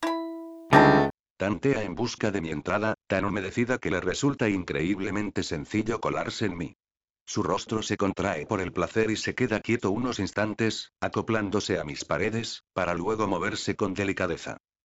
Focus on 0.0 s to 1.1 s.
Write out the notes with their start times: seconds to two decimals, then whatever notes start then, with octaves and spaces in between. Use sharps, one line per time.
0.03 E4 B5
0.73 C#2 D3 G3 A3 C4 D#4 A4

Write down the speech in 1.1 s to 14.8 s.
Tantea en busca de mi entrada, tan humedecida que le resulta increíblemente sencillo colarse en mí. Su rostro se contrae por el placer y se queda quieto unos instantes, acoplándose a mis paredes, para luego moverse con delicadeza.